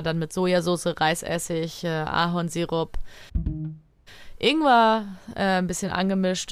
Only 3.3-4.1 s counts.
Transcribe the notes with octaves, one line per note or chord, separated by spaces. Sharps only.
E3
D#3